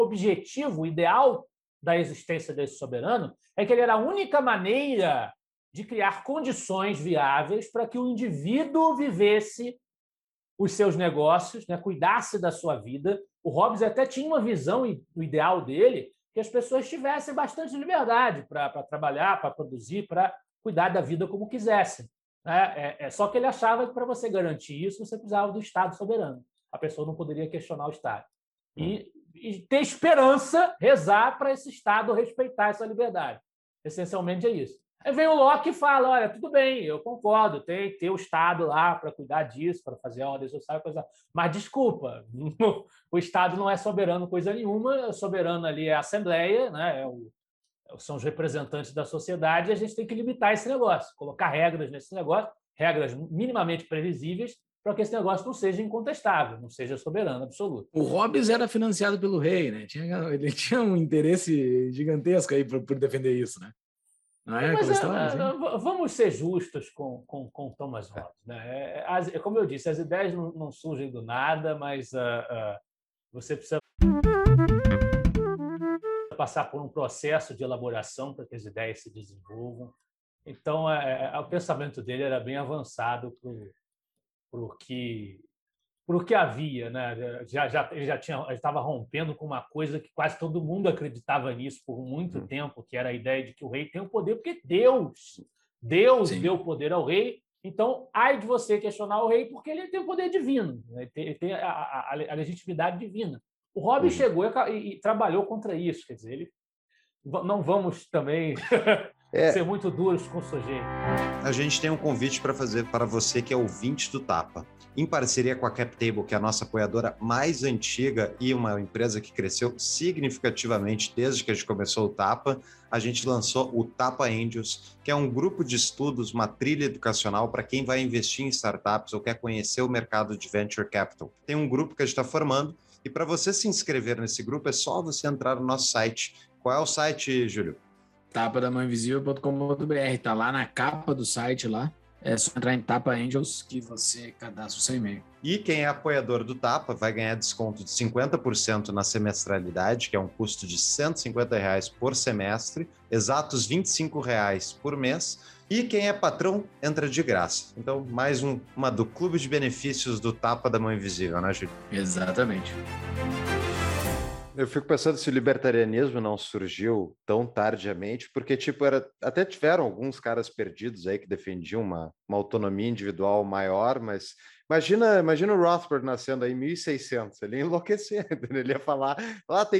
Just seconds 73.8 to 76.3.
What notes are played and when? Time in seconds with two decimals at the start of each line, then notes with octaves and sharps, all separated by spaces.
74.01 G3 E4
74.12 D4
74.23 E3 A4
74.34 G4
74.45 C3 A4
74.57 E4
74.68 A2 A4
74.79 C5
74.85 A2
74.91 G2
75.01 A2
75.13 D3
75.25 E3
75.35 E3 A4
75.46 G4
75.58 D4
75.69 E4
75.80 E4
76.03 A4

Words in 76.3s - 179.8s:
passar por um processo de elaboração para que as ideias se desenvolvam. Então, é, é, o pensamento dele era bem avançado para o que para o que havia, né? Já, já ele já tinha, estava rompendo com uma coisa que quase todo mundo acreditava nisso por muito hum. tempo, que era a ideia de que o rei tem o poder porque Deus, Deus Sim. deu poder ao rei. Então, ai de você questionar o rei porque ele tem o poder divino, né? ele tem, a, a, a, legitimidade divina. O Robin uhum. chegou e, e, trabalhou contra isso, quer dizer, ele não vamos também é. ser muito duros com o sujeito. A gente tem um convite para fazer para você que é ouvinte do Tapa. Em parceria com a CapTable, que é a nossa apoiadora mais antiga e uma empresa que cresceu significativamente desde que a gente começou o Tapa, a gente lançou o Tapa Angels, que é um grupo de estudos, uma trilha educacional para quem vai investir em startups ou quer conhecer o mercado de venture capital. Tem um grupo que a gente está formando e para você se inscrever nesse grupo é só você entrar no nosso site. Qual é o site, Júlio? tapadamãoinvisível.com.br, tá lá na capa do site lá. É só entrar em Tapa Angels que você cadastra o seu e-mail. E quem é apoiador do Tapa vai ganhar desconto de 50% na semestralidade, que é um custo de 150 reais por semestre, exatos 25 reais por mês. E quem é patrão entra de graça. Então, mais um, uma do clube de benefícios do Tapa da Mão Invisível, né, Júlio? Exatamente. Eu fico pensando se o libertarianismo não surgiu tão tardiamente, porque, tipo, era, até tiveram alguns caras perdidos aí que defendiam uma, uma autonomia individual maior, mas imagina, imagina o Rothbard nascendo aí em 1600, ele ia enlouquecer, ele ia falar, lá ah, tem